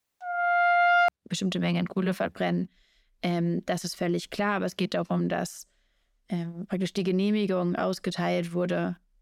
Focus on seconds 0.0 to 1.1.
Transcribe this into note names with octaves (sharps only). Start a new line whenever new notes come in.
F5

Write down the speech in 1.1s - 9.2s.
bestimmte Mengen Kohle verbrennen. Ähm, das ist völlig klar, aber es geht darum, dass ähm, praktisch die Genehmigung ausgeteilt wurde,